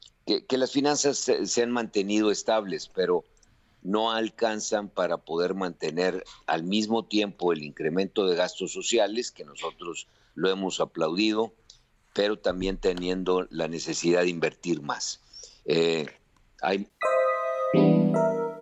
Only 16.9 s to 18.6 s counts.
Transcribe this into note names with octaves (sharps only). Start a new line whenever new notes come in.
C5 D#5 E5 D#6 B6
E3 G3 G#3 B3 D4 E4
A#4 E5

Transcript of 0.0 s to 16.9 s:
que, las finanzas se, han mantenido estables pero no alcanzan para poder mantener al mismo tiempo el incremento de gastos sociales que nosotros lo hemos aplaudido pero también teniendo la necesidad de invertir más eh, hay,